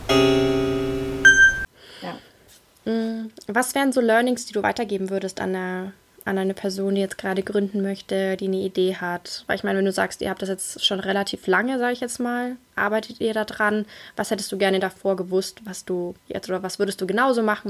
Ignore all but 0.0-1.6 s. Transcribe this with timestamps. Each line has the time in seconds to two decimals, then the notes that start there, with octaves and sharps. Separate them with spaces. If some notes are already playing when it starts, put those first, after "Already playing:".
0.09 C3 C#4 G#4
1.25 G6